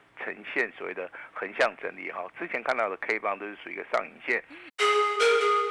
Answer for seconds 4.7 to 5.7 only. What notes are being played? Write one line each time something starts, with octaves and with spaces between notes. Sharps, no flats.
G#4
A#4
G#4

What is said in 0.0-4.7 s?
呈现所谓的横向整理哈，之前看到的 K 棒都是属于一个上影线，